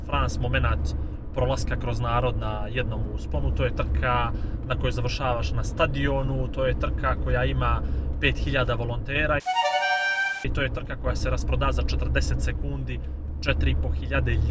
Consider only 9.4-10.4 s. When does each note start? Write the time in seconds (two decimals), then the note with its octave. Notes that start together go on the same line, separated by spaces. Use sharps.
9.46 F#5
9.55 A#5
9.63 D5
9.72 F#5
9.81 G5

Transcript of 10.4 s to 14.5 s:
i to je trka koja se rasproda za 40 sekundi, 4500